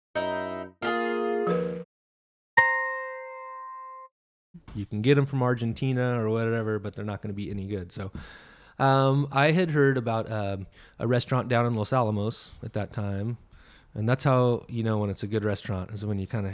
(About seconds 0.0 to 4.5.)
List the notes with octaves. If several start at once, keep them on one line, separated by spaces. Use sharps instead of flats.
F#2 D#4 E4
A#3 F4 G4 G#4
D#2 F3 A#4 B4
C5 A#5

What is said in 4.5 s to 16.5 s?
You can get them from Argentina or whatever, but they're not going to be any good. So um, I had heard about um, a restaurant down in Los Alamos at that time. And that's how you know when it's a good restaurant is when you kind of